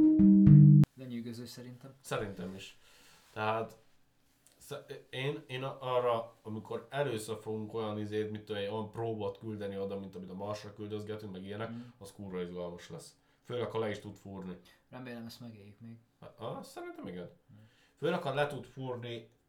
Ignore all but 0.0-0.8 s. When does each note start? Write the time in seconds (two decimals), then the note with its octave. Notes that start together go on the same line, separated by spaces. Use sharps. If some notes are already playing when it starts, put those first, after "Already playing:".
Already playing: D#4
0.19 G3
0.47 D3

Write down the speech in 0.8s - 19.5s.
De nyűgöző szerintem. Szerintem is. Tehát én, én arra, amikor először fogunk olyan izét, mit tudom, olyan próbot küldeni oda, mint amit a Marsra küldözgetünk, meg ilyenek, mm. az kurva izgalmas lesz. Főleg, ha le is tud fúrni. Remélem ezt megéljük még. Ah, szerintem igen. Főleg, ha le tud fúrni